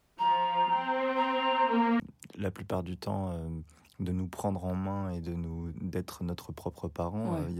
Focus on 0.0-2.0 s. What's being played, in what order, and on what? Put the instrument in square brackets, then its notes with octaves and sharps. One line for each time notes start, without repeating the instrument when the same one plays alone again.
[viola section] F3 [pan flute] A#5
[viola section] C4
[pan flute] A#5
[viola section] A#3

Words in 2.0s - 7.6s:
la plupart du temps, euh, de nous prendre en main et de nous d'être notre propre parent, Ouais.